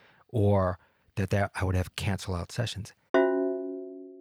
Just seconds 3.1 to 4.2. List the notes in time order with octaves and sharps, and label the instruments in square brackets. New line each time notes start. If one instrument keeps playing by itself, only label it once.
[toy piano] C#4 F4 F#4 C5 E5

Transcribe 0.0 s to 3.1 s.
or that there, I would have cancel out sessions.